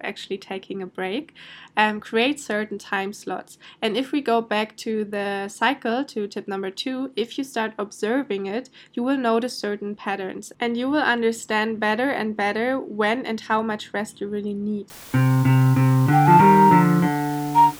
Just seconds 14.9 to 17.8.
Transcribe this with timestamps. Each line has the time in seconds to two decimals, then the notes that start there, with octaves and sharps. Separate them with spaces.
15.14 C3
15.45 C3
15.76 C3
16.08 D3 G5
16.26 F3 A5
16.39 D#3 G3 A#5
16.71 D3 F3
17.02 D3
17.55 A#5